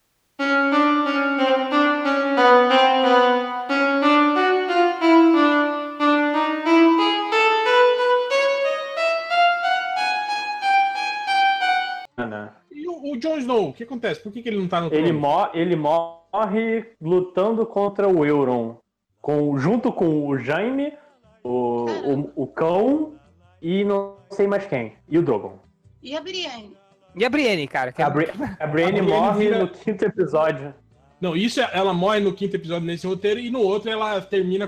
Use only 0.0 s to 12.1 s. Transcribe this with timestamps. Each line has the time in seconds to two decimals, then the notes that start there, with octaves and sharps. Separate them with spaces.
0.39 C#4
0.72 D4
1.06 C#4
1.38 C4
1.72 D4
2.05 C#4
2.37 B3
2.70 C4
3.03 B3
3.69 C#4
4.02 D4
4.35 F#4
4.69 F4
5.02 E4
5.34 D4
6.00 D4
6.34 D#4
6.66 E4
6.99 G#4
7.32 A4
7.65 B4
7.98 B4
8.31 C#5
8.65 D#5
8.97 E5
9.30 F5
9.63 F#5
9.97 G#5
10.29 G#5
10.62 G5
10.95 G#5
11.27 G5
11.61 F#5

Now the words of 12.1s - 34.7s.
E o, o Jon Snow, o que acontece? Por que, que ele não tá no Ele, mo ele morre lutando contra o Euron. Com, junto com o Jaime, o, o, o cão e não sei mais quem. E o Drogon. E a Brienne? E a Brienne, cara. que é- A, Bri a Brienne A Brienne morre vira- no quinto episódio. Não, isso é- ela morre no quinto episódio nesse roteiro e no outro ela termina